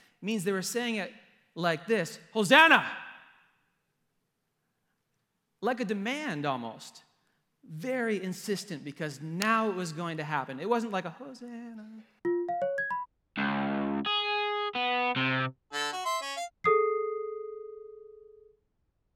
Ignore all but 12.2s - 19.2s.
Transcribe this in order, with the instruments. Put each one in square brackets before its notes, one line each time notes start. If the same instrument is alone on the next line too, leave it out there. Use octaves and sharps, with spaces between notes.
[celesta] F4
F5
C#5
G#6
B5
[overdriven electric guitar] C#2
G#4
B3
C3
[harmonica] D3 A4
F#4
E5 C6
C#4
F5
[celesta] G#4 A4 D#6 C7